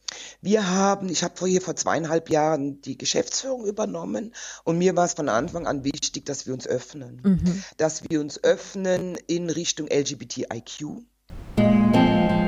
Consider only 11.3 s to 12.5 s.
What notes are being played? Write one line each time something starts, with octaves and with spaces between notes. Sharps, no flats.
A#2 G#3
F3 G#3 C4
F3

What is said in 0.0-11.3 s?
Wir haben, ich habe hier vor zweieinhalb Jahren die Geschäftsführung übernommen und mir war es von Anfang an wichtig, dass wir uns öffnen, mhm. dass wir uns öffnen in Richtung LGBTIQ.